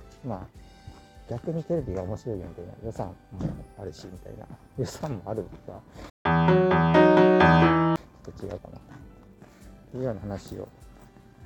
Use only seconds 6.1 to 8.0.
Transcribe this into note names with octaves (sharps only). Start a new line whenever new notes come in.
E2
F#3
E2
F#3 D#4
F#3
E2
E3